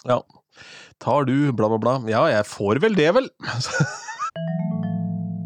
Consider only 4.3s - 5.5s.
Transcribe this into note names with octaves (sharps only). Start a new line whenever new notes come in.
E3
F#3
A3
A2
F3